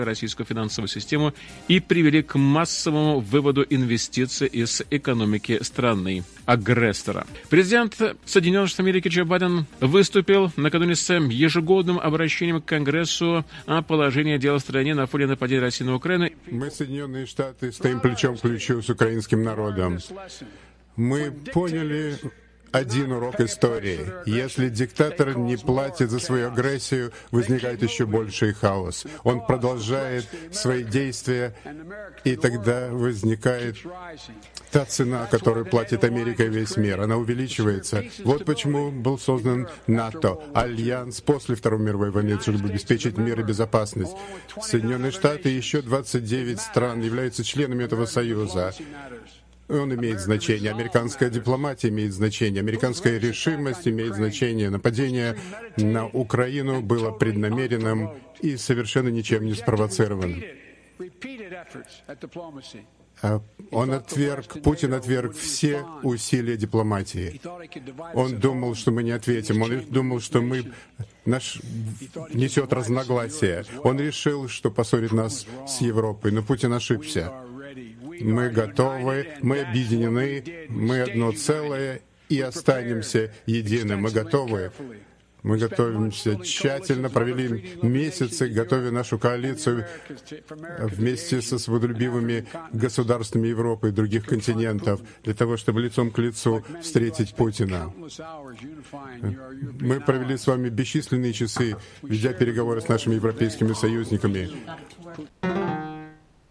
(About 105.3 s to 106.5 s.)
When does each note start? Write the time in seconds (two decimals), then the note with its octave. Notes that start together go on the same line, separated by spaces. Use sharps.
105.43 F#3
105.49 F4
105.55 G3
105.61 F3
105.68 D#3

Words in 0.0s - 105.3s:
российскую финансовую систему и привели к массовому выводу инвестиций из экономики страны агрессора. Президент Соединенных Штатов Америки Джо Байден выступил накануне с ежегодным обращением к Конгрессу о положении дела в стране на фоне нападения России на Украину. Мы, Соединенные Штаты, стоим плечом к плечу с украинским народом. Мы поняли один урок истории. Если диктатор не платит за свою агрессию, возникает еще больший хаос. Он продолжает свои действия, и тогда возникает та цена, которую платит Америка и весь мир. Она увеличивается. Вот почему был создан НАТО, альянс после Второй мировой войны, чтобы обеспечить мир и безопасность. Соединенные Штаты и еще 29 стран являются членами этого союза он имеет значение. Американская дипломатия имеет значение. Американская решимость имеет значение. Нападение на Украину было преднамеренным и совершенно ничем не спровоцированным. А он отверг, Путин отверг все усилия дипломатии. Он думал, что мы не ответим. Он думал, что мы наш несет разногласия. Он решил, что поссорит нас с Европой. Но Путин ошибся. Мы готовы, мы объединены, мы одно целое, и останемся едины. Мы готовы мы готовимся тщательно, провели месяцы, готовя нашу коалицию вместе со свободолюбивыми государствами Европы и других континентов, для того, чтобы лицом к лицу встретить Путина. Мы провели с вами бесчисленные часы, ведя переговоры с нашими европейскими союзниками.